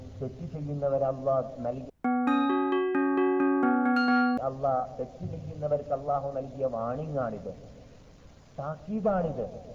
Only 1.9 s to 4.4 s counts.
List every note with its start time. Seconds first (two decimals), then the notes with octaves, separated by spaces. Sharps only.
2.04 B3
2.27 C#4 D#6
2.49 F#4
2.72 F#4
2.95 C#4
3.17 F#4
3.40 C#4
3.63 B3
3.86 B3
3.96 F6
4.08 B3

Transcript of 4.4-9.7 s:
അള്ളാഹ് തെറ്റ് ചെയ്യുന്നവർക്ക് അള്ളാഹു നൽകിയ വാണിങ്ങാണിത് താക്കീതാണിത്.